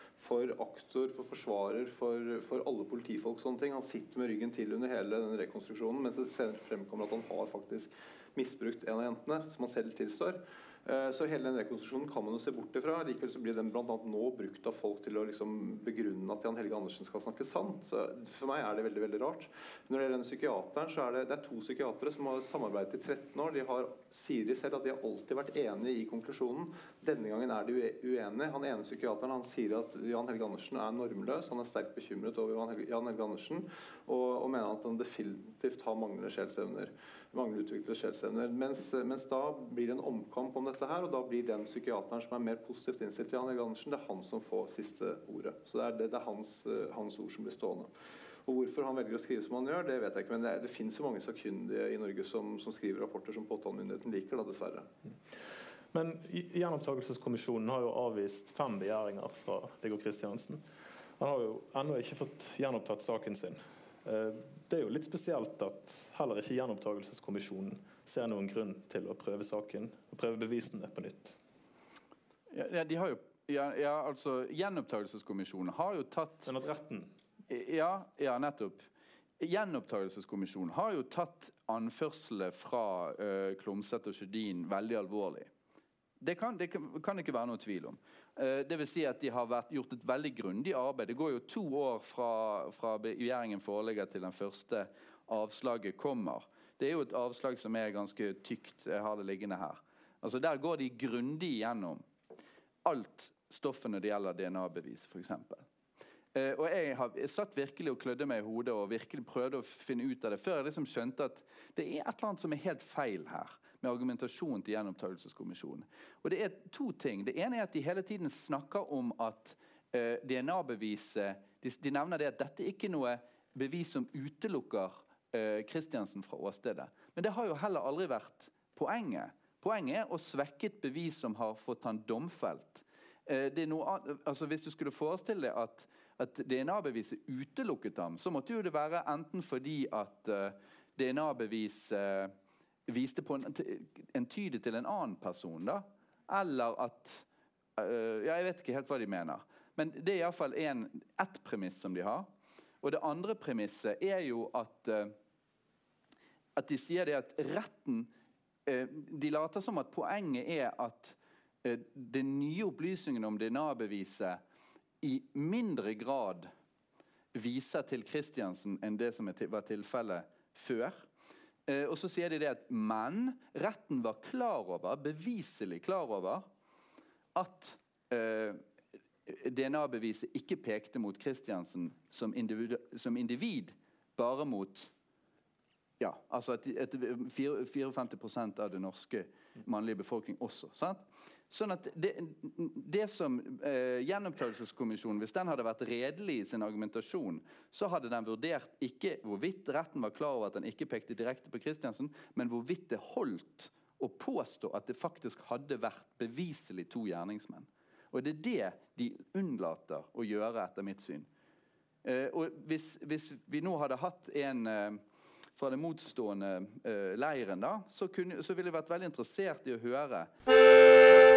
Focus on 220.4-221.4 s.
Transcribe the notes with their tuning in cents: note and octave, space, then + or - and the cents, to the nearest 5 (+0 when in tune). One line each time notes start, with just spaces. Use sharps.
C4 +0 A4 +0